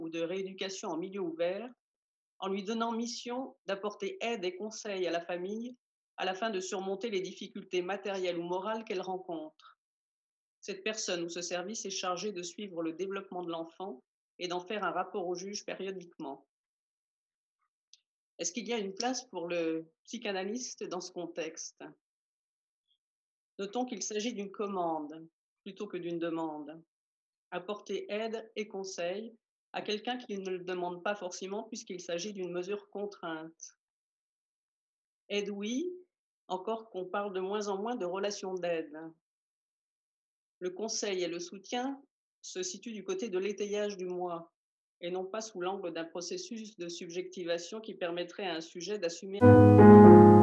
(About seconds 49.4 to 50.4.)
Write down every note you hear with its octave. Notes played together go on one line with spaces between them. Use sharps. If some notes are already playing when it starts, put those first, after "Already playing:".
Already playing: G#2 B3 B4
G#2
A#2 G#3 G#4
F3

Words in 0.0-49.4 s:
ou de rééducation en milieu ouvert, en lui donnant mission d'apporter aide et conseils à la famille à la fin de surmonter les difficultés matérielles ou morales qu'elle rencontre. Cette personne ou ce service est chargé de suivre le développement de l'enfant et d'en faire un rapport au juge périodiquement. Est-ce qu'il y a une place pour le psychanalyste dans ce contexte? Notons qu'il s'agit d'une commande plutôt que d'une demande. Apporter aide et conseils à quelqu'un qui ne le demande pas forcément puisqu'il s'agit d'une mesure contrainte. Aide oui, encore qu'on parle de moins en moins de relations d'aide. Le conseil et le soutien se situent du côté de l'étayage du moi et non pas sous l'angle d'un processus de subjectivation qui permettrait à un sujet d'assumer